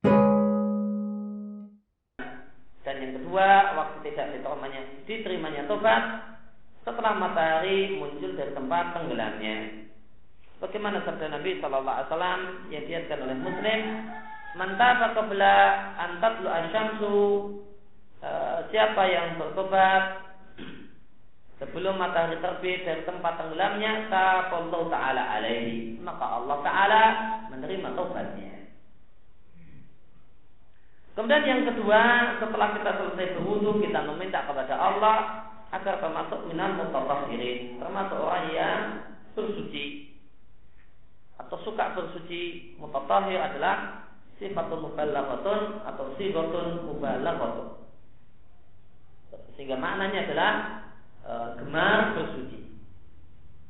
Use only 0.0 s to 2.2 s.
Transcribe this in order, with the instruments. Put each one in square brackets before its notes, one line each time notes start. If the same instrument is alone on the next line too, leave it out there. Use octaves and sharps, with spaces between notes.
[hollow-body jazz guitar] G#3 G#4 B4 C#5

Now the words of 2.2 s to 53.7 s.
Dan yang kedua, waktu tidak diterimanya, diterimanya tobat setelah matahari muncul dari tempat tenggelamnya. Bagaimana sabda Nabi Shallallahu Alaihi Wasallam yang diatkan oleh Muslim, mantaba qabla antatlu asyamsu uh, siapa yang bertobat sebelum matahari terbit dari tempat tenggelamnya taqallahu taala alaihi. Maka Allah taala menerima tobatnya Kemudian yang kedua, setelah kita selesai berwudu, kita meminta kepada Allah agar termasuk minal mutatahhirin, termasuk orang yang bersuci. Atau suka bersuci mutatahir adalah sifatun mubalaghatun atau sifatun mubalaghatun. Sehingga maknanya adalah e, gemar bersuci.